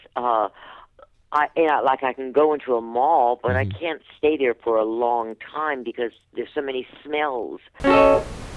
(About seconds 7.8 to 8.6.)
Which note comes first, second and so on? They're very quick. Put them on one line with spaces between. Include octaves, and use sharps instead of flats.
C#4 F#4 A4 D#5 C#5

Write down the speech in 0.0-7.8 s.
Uh, I yeah, like I can go into a mall, but I can't stay there for a long time because there's so many smells,